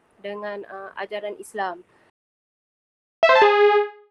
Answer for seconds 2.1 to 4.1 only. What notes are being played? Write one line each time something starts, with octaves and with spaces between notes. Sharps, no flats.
E5
C5
A5
G#4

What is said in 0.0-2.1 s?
dengan uh, ajaran Islam.